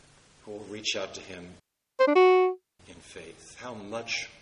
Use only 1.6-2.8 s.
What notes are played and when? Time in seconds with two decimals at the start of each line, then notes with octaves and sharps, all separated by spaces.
1.99 C5
2.07 D4
2.15 F#4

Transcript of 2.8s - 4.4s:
in faith. How much